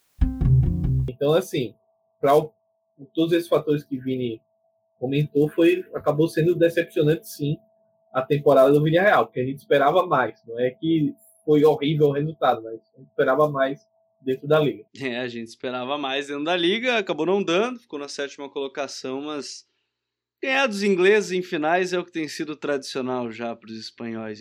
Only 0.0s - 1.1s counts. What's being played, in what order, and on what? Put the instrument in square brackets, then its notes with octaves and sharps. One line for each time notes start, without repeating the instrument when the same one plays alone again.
[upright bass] C4
D2 C3
F2 D3
C2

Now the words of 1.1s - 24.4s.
Então, assim, para todos esses fatores que Vini comentou, foi acabou sendo decepcionante, sim, a temporada do Villarreal, porque a gente esperava mais. Não é que foi horrível o resultado, mas a gente esperava mais dentro da liga. É, a gente esperava mais dentro da liga, acabou não dando, ficou na sétima colocação, mas Ganhar dos ingleses em finais é o que tem sido tradicional já para os espanhóis,